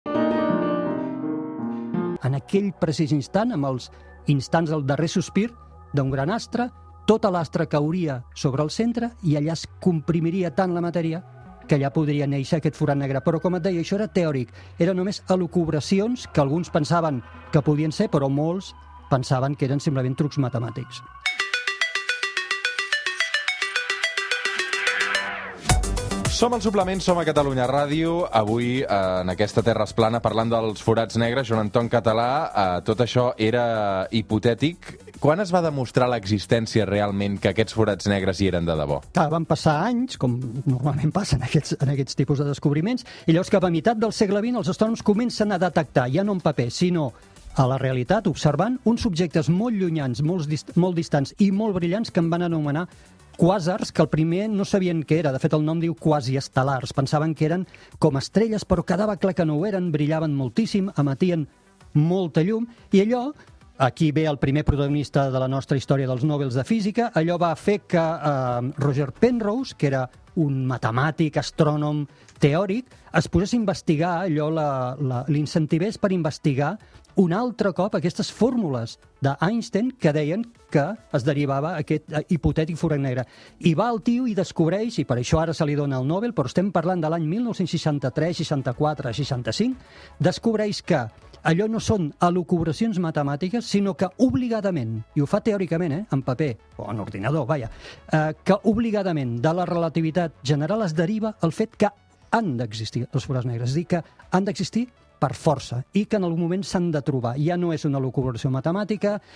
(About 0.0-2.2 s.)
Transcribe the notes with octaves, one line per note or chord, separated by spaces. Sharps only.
D4
A#2 D#4
D#4
D4
F3
D4
C3 D#4
D#3
A#2
F3